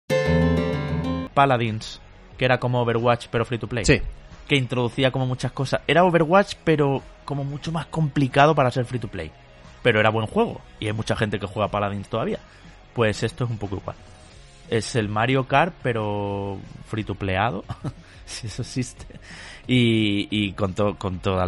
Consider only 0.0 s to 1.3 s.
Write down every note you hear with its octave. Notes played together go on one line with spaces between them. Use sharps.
D3 A4 C5
E2
C4
G3
D3
E2
C4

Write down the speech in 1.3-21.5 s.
Paladins que era como Overwatch pero free to play? Sí. Que introducía como muchas cosas. Era Overwatch, pero como mucho más complicado para ser free to play. Pero era buen juego. Y hay mucha gente que juega Paladins todavía. Pues esto es un poco igual. Es el Mario Kart, pero free to playado. si eso existe. Y, con todas